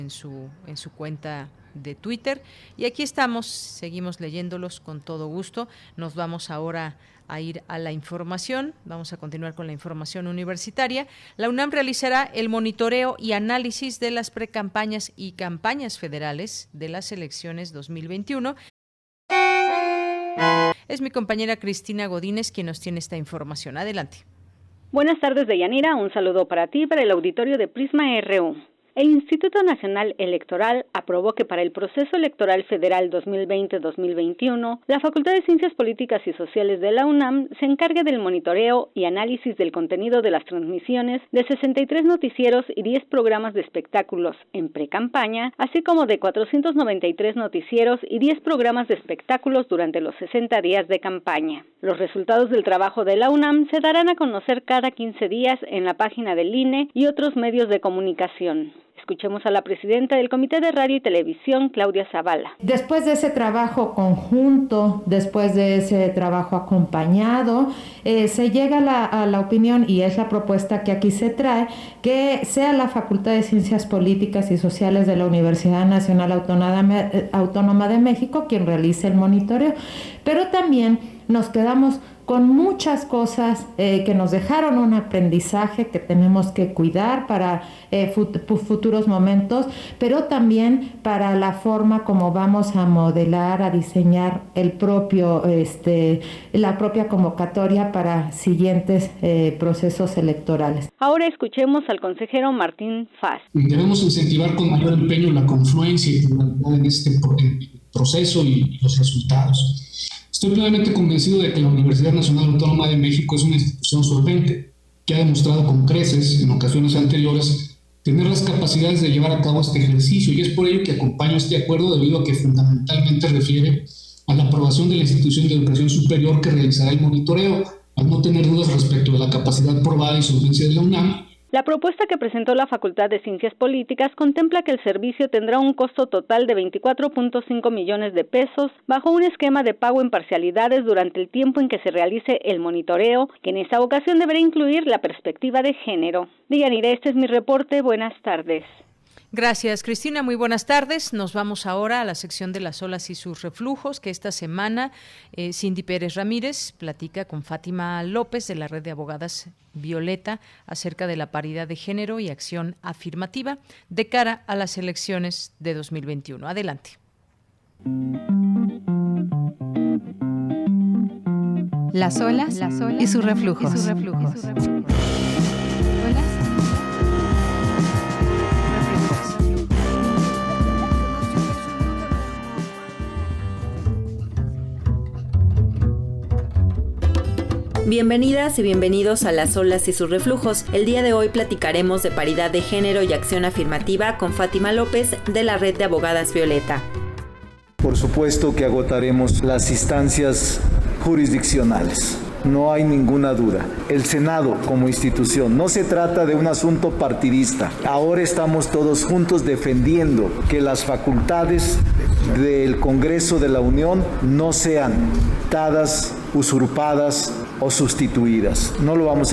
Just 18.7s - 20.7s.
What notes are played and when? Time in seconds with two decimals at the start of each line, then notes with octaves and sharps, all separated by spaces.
19.30 F#4 G5
19.69 F4
20.37 E3 B4 G#5 C6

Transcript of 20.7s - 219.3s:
Es mi compañera Cristina Godínez quien nos tiene esta información. Adelante. Buenas tardes, Deyanira. Un saludo para ti para el auditorio de Prisma RU. El Instituto Nacional Electoral aprobó que para el proceso electoral federal 2020-2021, la Facultad de Ciencias Políticas y Sociales de la UNAM se encargue del monitoreo y análisis del contenido de las transmisiones de 63 noticieros y 10 programas de espectáculos en pre-campaña, así como de 493 noticieros y 10 programas de espectáculos durante los 60 días de campaña. Los resultados del trabajo de la UNAM se darán a conocer cada 15 días en la página del INE y otros medios de comunicación. Escuchemos a la presidenta del Comité de Radio y Televisión, Claudia Zavala. Después de ese trabajo conjunto, después de ese trabajo acompañado, eh, se llega a la opinión, y es la propuesta que aquí se trae, que sea la Facultad de Ciencias Políticas y Sociales de la Universidad Nacional eh, Autónoma de México quien realice el monitoreo. Pero también nos quedamos con muchas cosas eh, que nos dejaron un aprendizaje que tenemos que cuidar para eh, futuros momentos, pero también para la forma como vamos a modelar, a diseñar el propio, este, la propia convocatoria para siguientes eh, procesos electorales. Ahora escuchemos al consejero Martín Faz. Debemos incentivar con mayor empeño la confluencia y pluralidad en este proceso y los resultados. Estoy plenamente convencido de que la Universidad Nacional Autónoma de México es una institución solvente que ha demostrado con creces en ocasiones anteriores tener las capacidades de llevar a cabo este ejercicio y es por ello que acompaño este acuerdo debido a que fundamentalmente refiere a la aprobación de la institución de educación superior que realizará el monitoreo, al no tener dudas respecto de la capacidad probada y solvencia de la UNAM la propuesta que presentó la Facultad de Ciencias Políticas contempla que el servicio tendrá un costo total de 24.5 millones de pesos bajo un esquema de pago en parcialidades durante el tiempo en que se realice el monitoreo, que en esta ocasión deberá incluir la perspectiva de género. Dianira, este es mi reporte. Buenas tardes. Gracias, Cristina. Muy buenas tardes. Nos vamos ahora a la sección de las olas y sus reflujos, que esta semana eh, Cindy Pérez Ramírez platica con Fátima López de la Red de Abogadas Violeta acerca de la paridad de género y acción afirmativa de cara a las elecciones de 2021. Adelante. Las olas, y sus reflujos. Bienvenidas y bienvenidos a Las olas y sus reflujos. El día de hoy platicaremos de paridad de género y acción afirmativa con Fátima López de la Red de Abogadas Violeta. Por supuesto que agotaremos las instancias jurisdiccionales. No hay ninguna duda. El Senado como institución no se trata de un asunto partidista. Ahora estamos todos juntos defendiendo que las facultades del Congreso de la Unión no sean dadas, usurpadas o sustituidas. No lo vamos